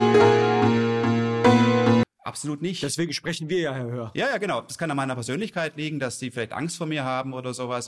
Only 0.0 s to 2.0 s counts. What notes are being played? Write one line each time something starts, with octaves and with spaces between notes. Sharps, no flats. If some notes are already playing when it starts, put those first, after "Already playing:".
Already playing: A#2 F#4 G#4
G#4
A#2 A#3 A#4
A#2
A#2
A#2 B3 B4
A#2